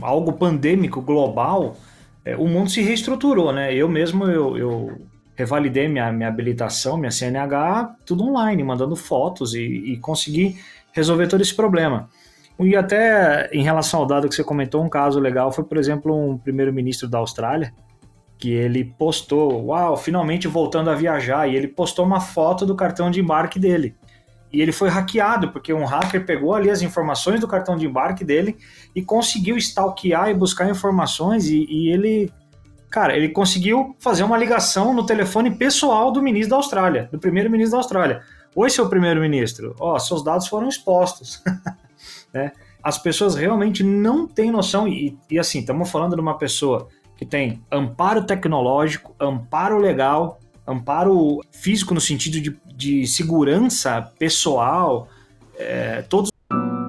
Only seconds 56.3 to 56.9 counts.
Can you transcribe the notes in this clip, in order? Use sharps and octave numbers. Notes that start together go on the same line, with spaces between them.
A#2 F#3 B3 D6 E6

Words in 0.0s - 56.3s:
algo pandêmico global, é, o mundo se reestruturou, né? Eu mesmo, eu, eu revalidei minha, minha habilitação, minha CNH, tudo online, mandando fotos e, e consegui resolver todo esse problema. E até em relação ao dado que você comentou, um caso legal foi, por exemplo, um primeiro-ministro da Austrália, que ele postou, uau, finalmente voltando a viajar, e ele postou uma foto do cartão de embarque dele. E ele foi hackeado, porque um hacker pegou ali as informações do cartão de embarque dele e conseguiu stalkear e buscar informações, e, e ele, cara, ele conseguiu fazer uma ligação no telefone pessoal do ministro da Austrália, do primeiro-ministro da Austrália. Oi, seu primeiro-ministro, ó, oh, seus dados foram expostos. né? As pessoas realmente não têm noção, e, e assim, estamos falando de uma pessoa que tem amparo tecnológico, amparo legal, amparo físico no sentido de, de segurança pessoal, é, todos